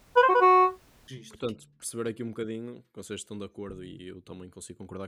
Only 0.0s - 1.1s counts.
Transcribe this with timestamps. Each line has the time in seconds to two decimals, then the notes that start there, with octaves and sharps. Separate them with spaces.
0.17 B4
0.23 C5
0.29 F#4
0.35 B4
0.41 F#4